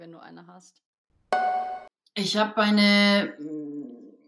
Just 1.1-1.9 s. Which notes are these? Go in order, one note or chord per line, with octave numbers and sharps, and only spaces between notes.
F#5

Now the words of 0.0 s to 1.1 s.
wenn du eine hast?